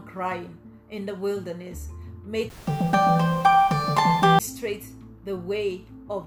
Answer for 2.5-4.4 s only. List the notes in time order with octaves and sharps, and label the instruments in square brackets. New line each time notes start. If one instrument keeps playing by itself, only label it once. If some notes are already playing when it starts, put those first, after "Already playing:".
[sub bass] D3 [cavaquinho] G4
[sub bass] E3
[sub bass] F#3 [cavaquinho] D5 G5
[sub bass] E3
[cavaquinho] C5
G5 D6
[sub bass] D3 [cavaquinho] D5
[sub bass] D3
[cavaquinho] A5 C6
[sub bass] E3
[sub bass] E3 [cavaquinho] G4